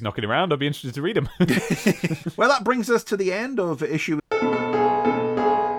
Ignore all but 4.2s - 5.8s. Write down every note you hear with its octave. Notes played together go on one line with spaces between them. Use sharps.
A4
B2
A4
B1 G#4
B2 A4
B1 G#4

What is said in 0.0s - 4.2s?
knocking around, I'd be interested to read them. Well, that brings us to the end of issue